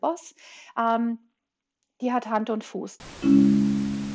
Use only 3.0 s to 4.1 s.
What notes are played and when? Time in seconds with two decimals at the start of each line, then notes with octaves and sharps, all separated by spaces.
3.22 C#3 G#3 C#4 E4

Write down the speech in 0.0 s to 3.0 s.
Boss, ähm, die hat Hand und Fuß.